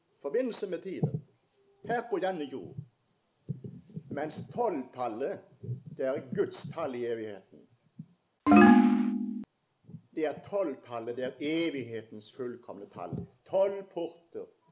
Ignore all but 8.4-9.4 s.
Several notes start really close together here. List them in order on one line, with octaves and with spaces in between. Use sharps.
D4 G#3 F4 A#3 B3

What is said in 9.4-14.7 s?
Det er tolvtallet, det er evighetens fullkomne tall. Tolv porter,